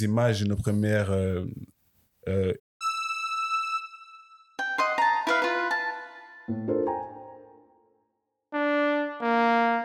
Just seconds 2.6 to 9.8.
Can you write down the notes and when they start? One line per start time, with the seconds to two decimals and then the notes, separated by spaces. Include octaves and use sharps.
2.81 E6
4.59 G5
4.78 D#5 F#5 C6
4.98 A5 A#5
5.27 E4 B4 F5
5.42 F4 B4
5.71 A5
6.48 A2
6.67 D4 F4 A4 A#4 C5
6.87 G5 G#5 A#5
8.53 D4
9.22 A#3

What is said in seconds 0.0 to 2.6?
images, nos premières euh, euh,